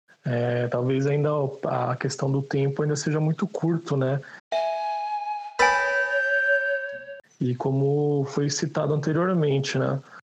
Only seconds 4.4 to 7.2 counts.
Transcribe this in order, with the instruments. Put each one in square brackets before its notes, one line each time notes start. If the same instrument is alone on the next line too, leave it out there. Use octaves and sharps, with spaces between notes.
[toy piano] E5 [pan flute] G#5
[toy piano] B4 G#5 [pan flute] C#5 [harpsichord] D#5 A5 B5 [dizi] G6